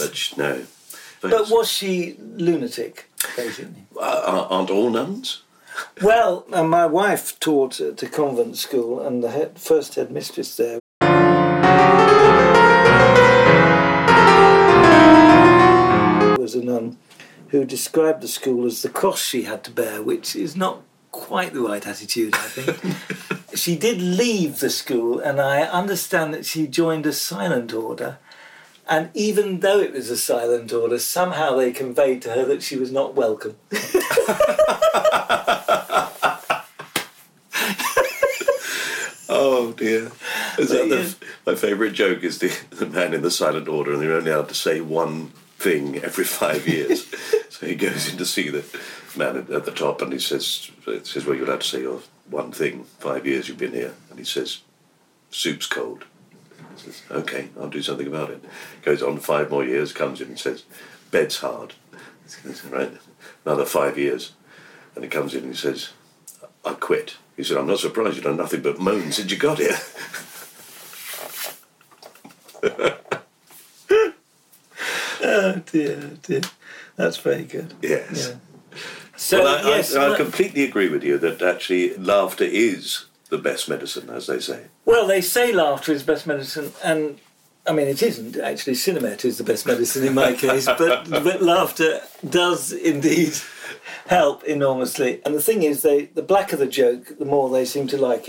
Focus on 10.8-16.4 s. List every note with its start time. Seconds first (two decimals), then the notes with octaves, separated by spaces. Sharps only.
11.01 F#2 D3 F3 F4
11.63 D2 C#3 F#3 F#4
11.78 G4
11.99 A4
12.08 G#4
12.19 G#4
12.24 C#2 C#3 F3 A4
12.39 C5
12.55 A#4
12.70 A#4
12.85 C#2 B2 F#3 A#4
13.00 C5
13.16 B4
13.46 F#2 C#3 E3
14.08 F2 C3 F3 A#4
14.17 A4
14.27 G4
14.68 C#2 B2 F#3 F4
14.83 E4
14.92 D#4
14.99 E4
15.14 E4
15.29 E2 B2 F#3 F4
15.45 F4
15.59 F#4
15.90 G#2 F3
16.21 G#4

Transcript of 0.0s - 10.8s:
But sh- no. But was she lunatic, basically? Uh, aren't all nuns? Well, uh, my wife taught at a convent school, and the head, first headmistress there